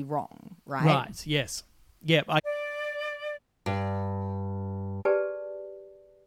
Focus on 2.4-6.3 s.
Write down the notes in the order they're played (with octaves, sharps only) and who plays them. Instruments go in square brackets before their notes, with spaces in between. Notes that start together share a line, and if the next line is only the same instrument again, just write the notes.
[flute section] D5
[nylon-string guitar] G2
[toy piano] G4 G#4 A#4 B4 D5 A5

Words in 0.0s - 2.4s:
wrong right Right. Yes. Yeah, I